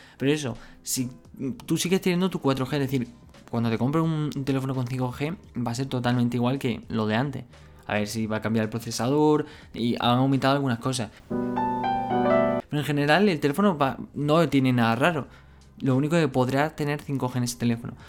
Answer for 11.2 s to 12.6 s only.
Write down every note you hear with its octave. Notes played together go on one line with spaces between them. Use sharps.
B2 G3 B3
A5
G5
B2 G3 B3 F#5
D5
E5